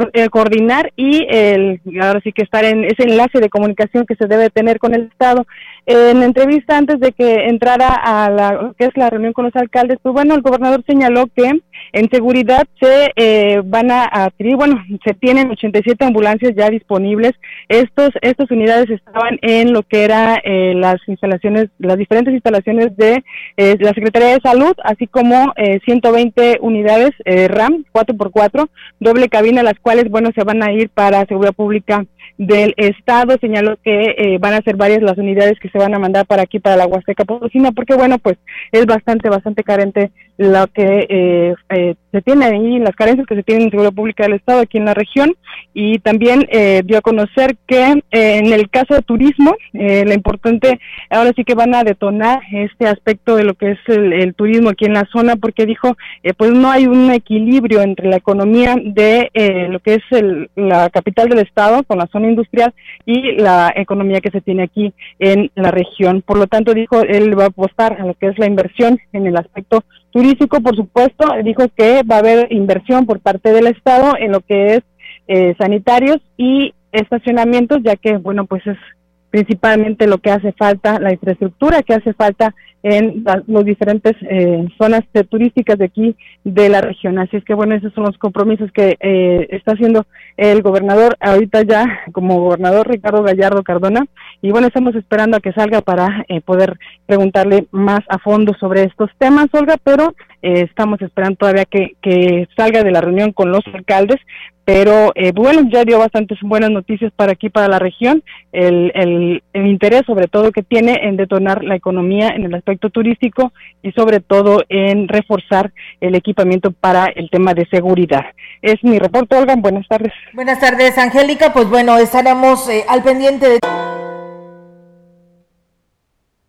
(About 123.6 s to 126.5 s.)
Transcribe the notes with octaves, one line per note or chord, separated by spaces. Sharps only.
F3 B4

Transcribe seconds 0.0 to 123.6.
coordinar y el, ahora sí que estar en ese enlace de comunicación que se debe tener con el Estado. En entrevista antes de que entrara a la que es la reunión con los alcaldes, pues bueno, el gobernador señaló que en seguridad se eh, van a adquirir, bueno, se tienen 87 ambulancias ya disponibles. Estos estas unidades estaban en lo que era eh, las instalaciones, las diferentes instalaciones de eh, la Secretaría de Salud, así como eh, 120 unidades eh, RAM 4x4, doble cabina, las cuales, bueno, se van a ir para seguridad pública del Estado. Señaló que eh, van a ser varias las unidades que se van a mandar para aquí, para la Huasteca Potosina, porque, bueno, pues es bastante, bastante carente lo que eh, eh, se tiene ahí, las carencias que se tienen en seguridad pública del Estado aquí en la región. Y también eh, dio a conocer que eh, en el caso de turismo, eh, lo importante, ahora sí que van a detonar este aspecto de lo que es el, el turismo aquí en la zona, porque dijo, eh, pues no hay un equilibrio entre la economía de eh, lo que es el, la capital del Estado, con la zona industrial, y la economía que se tiene aquí en la región. Por lo tanto, dijo, él va a apostar a lo que es la inversión en el aspecto turístico, por supuesto, dijo que va a haber inversión por parte del Estado en lo que es eh, sanitarios y estacionamientos, ya que, bueno, pues es principalmente lo que hace falta, la infraestructura que hace falta en las los diferentes eh, zonas turísticas de aquí de la región. Así es que, bueno, esos son los compromisos que eh, está haciendo el gobernador ahorita ya como gobernador Ricardo Gallardo Cardona. Y bueno, estamos esperando a que salga para eh, poder preguntarle más a fondo sobre estos temas, Olga, pero eh, estamos esperando todavía que, que salga de la reunión con los alcaldes pero eh, bueno, ya dio bastantes buenas noticias para aquí, para la región, el, el, el interés sobre todo que tiene en detonar la economía en el aspecto turístico y sobre todo en reforzar el equipamiento para el tema de seguridad. Es mi reporte, Olga, buenas tardes. Buenas tardes, Angélica. Pues bueno, estaremos eh, al pendiente de